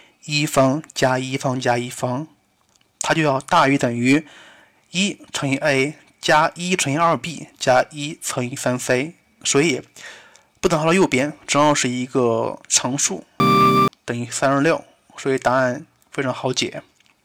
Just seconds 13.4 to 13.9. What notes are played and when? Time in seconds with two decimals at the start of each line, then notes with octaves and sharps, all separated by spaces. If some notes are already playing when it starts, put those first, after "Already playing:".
Already playing: C3 D#3 G3 A#3 D6
13.54 C3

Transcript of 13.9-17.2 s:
等于三十六，所以答案非常好解。